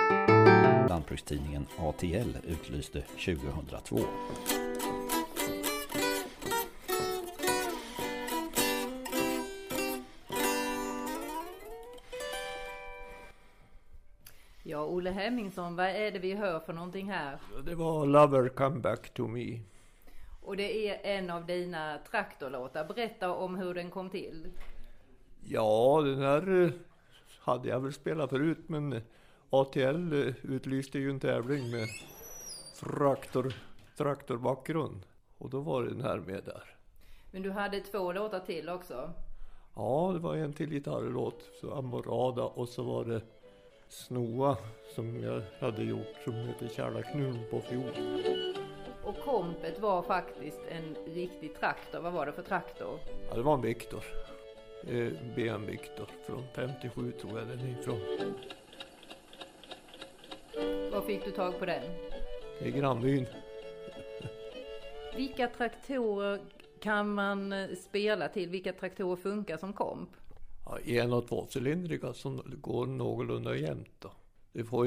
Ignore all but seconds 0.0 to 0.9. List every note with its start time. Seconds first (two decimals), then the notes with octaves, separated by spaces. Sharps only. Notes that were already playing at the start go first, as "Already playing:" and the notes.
Already playing: A4
0.10 G3
0.28 A2 A4
0.46 F#3 G4
0.64 C3